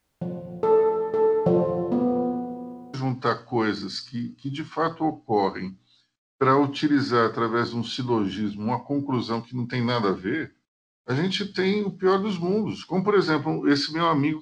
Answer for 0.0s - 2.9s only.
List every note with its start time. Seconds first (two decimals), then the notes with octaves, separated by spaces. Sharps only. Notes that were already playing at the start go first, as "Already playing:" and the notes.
0.22 F3
0.63 A4
1.14 A4
1.46 F3
1.92 B3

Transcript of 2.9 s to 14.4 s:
juntar coisas que, que de fato ocorrem para utilizar através de um silogismo uma conclusão que não tem nada a ver, a gente tem o pior dos mundos. Como, por exemplo, esse meu amigo